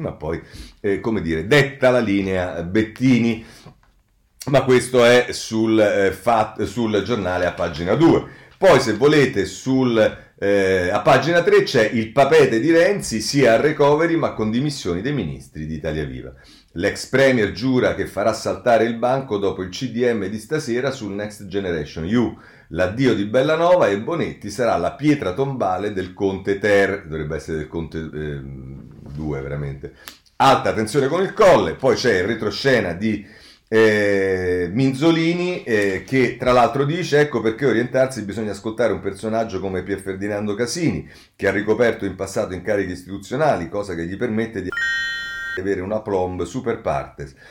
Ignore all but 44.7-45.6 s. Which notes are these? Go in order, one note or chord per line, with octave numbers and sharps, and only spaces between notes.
F6 G6 A#6